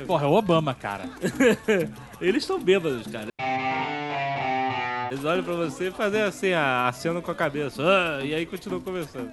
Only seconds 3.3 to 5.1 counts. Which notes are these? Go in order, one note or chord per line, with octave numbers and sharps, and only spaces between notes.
C3
C3
D#3
D3
C#3
B2
C3
B2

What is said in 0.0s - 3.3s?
Porra, é o Obama, cara. Eles estão bêbados, cara.